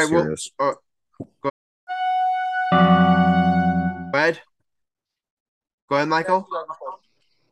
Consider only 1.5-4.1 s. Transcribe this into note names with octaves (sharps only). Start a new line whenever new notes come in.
F#5
F2 F#3 D5